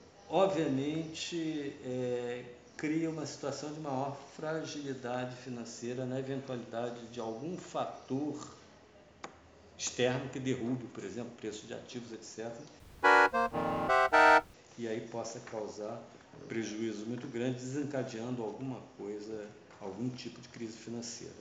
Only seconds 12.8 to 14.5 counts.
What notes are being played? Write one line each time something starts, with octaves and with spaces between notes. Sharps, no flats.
D4 F#4 A#4 B4 G#5 B5
A#3 C5
F2 A#2 D#3
G4 C5 E5 F#5
D#4 A#4 E5 F#5 G5 A5